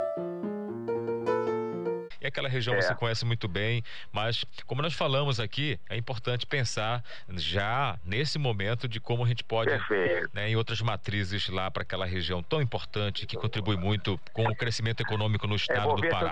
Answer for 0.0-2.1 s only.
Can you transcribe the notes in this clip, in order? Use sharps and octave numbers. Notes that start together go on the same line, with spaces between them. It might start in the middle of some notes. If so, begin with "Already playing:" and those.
Already playing: D5 E5
F3
G#3
A#2
A#4
A#2
A#4
A#2
A4 B4
A#2 A4
F3
A#4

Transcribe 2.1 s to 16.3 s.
E aquela região é. você conhece muito bem, mas como nós falamos aqui, é importante pensar já nesse momento de como a gente pode, né, em outras matrizes lá para aquela região tão importante que contribui muito com o crescimento econômico no estado é, do Pará.